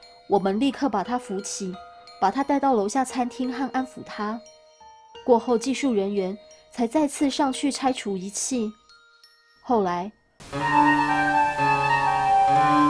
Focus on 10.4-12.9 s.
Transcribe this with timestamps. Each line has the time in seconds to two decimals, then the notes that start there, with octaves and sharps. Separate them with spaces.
10.53 C#3
10.60 D3 A#5
10.72 A5
10.85 A#5
10.97 A5
11.09 G5
11.27 G5
11.33 A5
11.58 C#3 A5
11.82 A5
11.89 A#5
11.98 A5
12.07 G5
12.48 C#3
12.56 D3